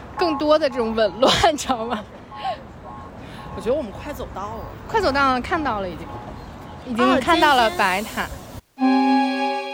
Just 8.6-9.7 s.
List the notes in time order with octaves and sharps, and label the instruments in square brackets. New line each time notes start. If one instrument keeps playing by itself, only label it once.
[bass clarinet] C4 [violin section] G4 C#5 G#5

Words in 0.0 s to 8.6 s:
更多的这种紊乱，你知道吗？我觉得我们快走到了，快走到了，看到了，已经，已经看到了白塔，